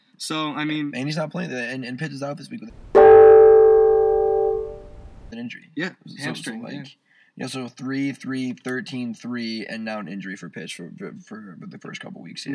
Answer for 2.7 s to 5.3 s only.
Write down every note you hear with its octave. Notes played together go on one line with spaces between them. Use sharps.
G4 A4 D5 G5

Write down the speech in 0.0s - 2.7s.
So I mean, And he's not playing, and, and Pitts is out this week with